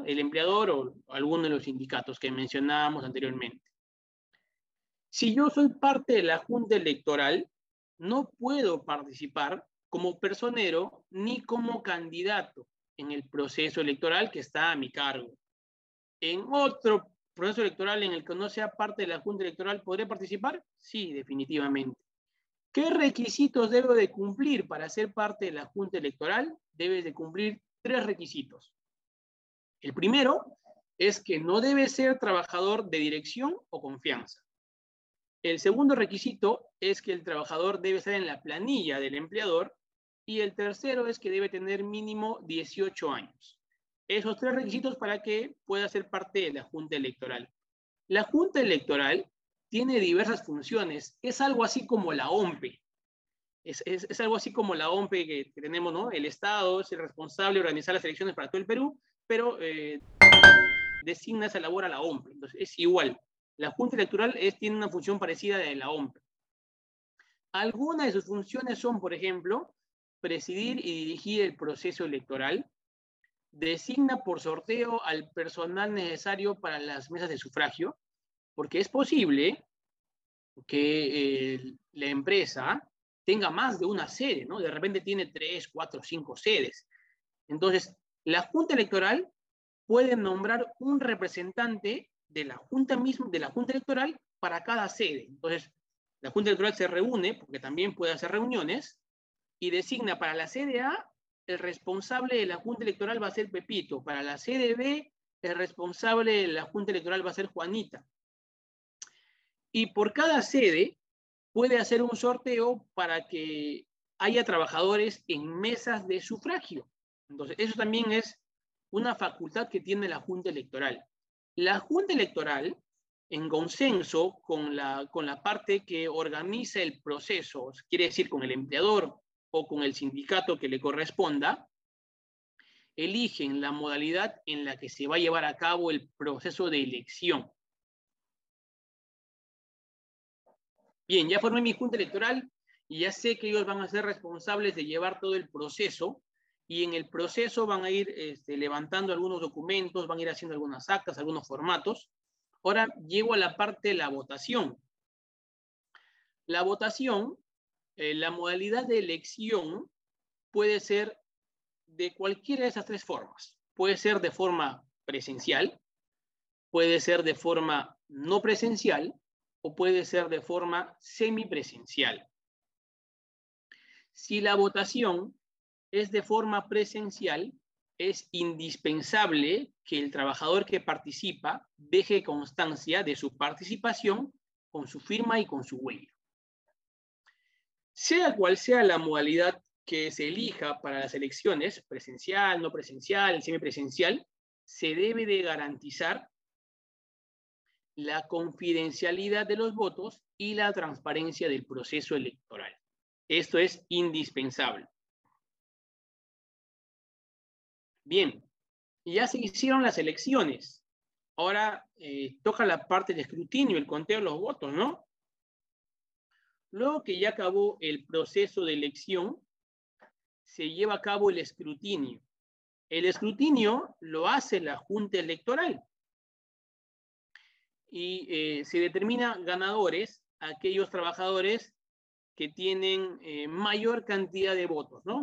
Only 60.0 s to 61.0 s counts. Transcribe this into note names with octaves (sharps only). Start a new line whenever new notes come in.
C7
G7
G6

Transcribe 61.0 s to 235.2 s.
designa, se elabora la OMP. Entonces, es igual. La Junta Electoral es, tiene una función parecida de la OMP. Algunas de sus funciones son, por ejemplo, presidir y dirigir el proceso electoral, designa por sorteo al personal necesario para las mesas de sufragio, porque es posible que eh, la empresa tenga más de una sede, ¿no? De repente tiene tres, cuatro, cinco sedes. Entonces, la Junta Electoral pueden nombrar un representante de la Junta misma, de la Junta Electoral para cada sede. Entonces, la Junta Electoral se reúne, porque también puede hacer reuniones, y designa para la sede A, el responsable de la Junta Electoral va a ser Pepito, para la sede B, el responsable de la Junta Electoral va a ser Juanita. Y por cada sede puede hacer un sorteo para que haya trabajadores en mesas de sufragio. Entonces, eso también es una facultad que tiene la Junta Electoral. La Junta Electoral, en consenso con la, con la parte que organiza el proceso, quiere decir con el empleador o con el sindicato que le corresponda, eligen la modalidad en la que se va a llevar a cabo el proceso de elección. Bien, ya formé mi junta electoral y ya sé que ellos van a ser responsables de llevar todo el proceso y en el proceso van a ir este, levantando algunos documentos, van a ir haciendo algunas actas, algunos formatos. Ahora llego a la parte de la votación. La votación eh, la modalidad de elección puede ser de cualquiera de esas tres formas. Puede ser de forma presencial, puede ser de forma no presencial o puede ser de forma semipresencial. Si la votación es de forma presencial, es indispensable que el trabajador que participa deje constancia de su participación con su firma y con su huella. Sea cual sea la modalidad que se elija para las elecciones, presencial, no presencial, semipresencial, se debe de garantizar la confidencialidad de los votos y la transparencia del proceso electoral. Esto es indispensable. Bien, ya se hicieron las elecciones. Ahora eh, toca la parte de escrutinio, el conteo de los votos, ¿no? Luego que ya acabó el proceso de elección, se lleva a cabo el escrutinio. El escrutinio lo hace la Junta Electoral y eh, se determina ganadores aquellos trabajadores que tienen eh, mayor cantidad de votos, ¿no?